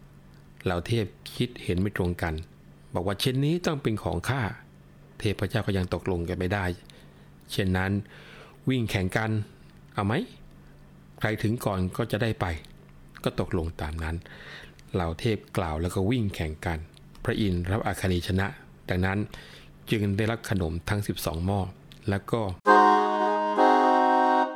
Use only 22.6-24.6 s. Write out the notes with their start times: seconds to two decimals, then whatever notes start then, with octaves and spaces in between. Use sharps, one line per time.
22.66 G#3 D#4 F#4 G#4 C5
22.97 G#4
23.20 F#4
23.26 G#4
23.57 C4 D#4 F#4 G#4